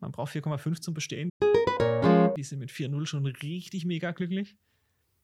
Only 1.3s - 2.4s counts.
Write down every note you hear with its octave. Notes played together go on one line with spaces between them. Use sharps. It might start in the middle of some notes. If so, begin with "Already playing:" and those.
G#4
A#4
B4
A#2 A#4 C#5
F3 G#3 C#4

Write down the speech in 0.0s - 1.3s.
Man braucht 4,5 zum Bestehen.